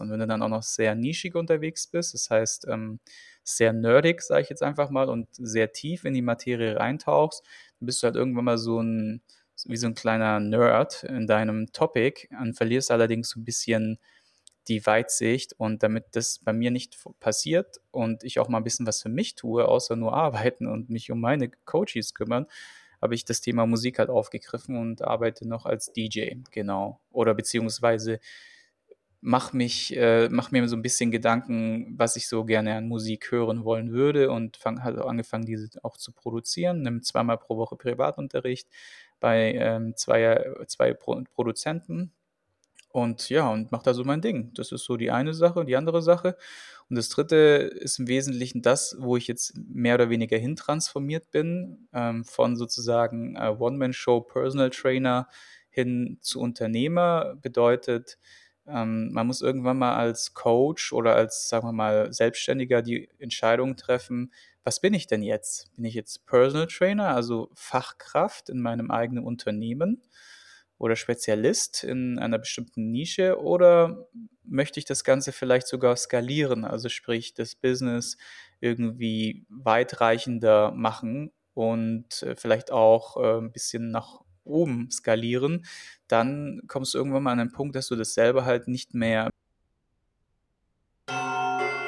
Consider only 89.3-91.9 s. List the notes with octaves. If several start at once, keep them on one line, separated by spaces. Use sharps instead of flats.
C3 A4 F#5 A#5 C#6 F6 E7
C#4 D4 F#4 G#4 F5 C7